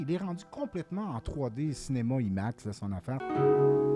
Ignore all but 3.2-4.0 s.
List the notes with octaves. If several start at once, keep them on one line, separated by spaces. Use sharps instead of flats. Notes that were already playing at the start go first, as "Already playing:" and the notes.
Already playing: A#3 F#4
D#4
C#3 G#3 E4